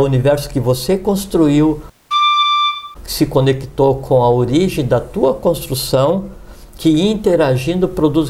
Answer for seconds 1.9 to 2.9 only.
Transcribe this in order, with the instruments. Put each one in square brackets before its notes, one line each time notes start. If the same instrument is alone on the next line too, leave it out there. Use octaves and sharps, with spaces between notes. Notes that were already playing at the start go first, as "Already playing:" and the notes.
[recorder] D6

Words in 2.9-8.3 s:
que se conectou com a origem da tua construção, que interagindo produz